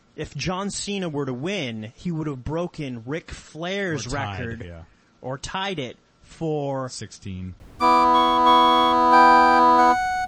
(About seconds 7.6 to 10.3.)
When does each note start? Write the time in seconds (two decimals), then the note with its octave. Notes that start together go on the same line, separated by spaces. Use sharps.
7.80 B3 E4 D6
8.14 C#6
8.46 C#6
9.12 G5
9.78 F#5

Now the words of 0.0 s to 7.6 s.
if John Cena were to win, he would have broken Ric Flair's Or tied, record yeah. or tied it for Sixteen.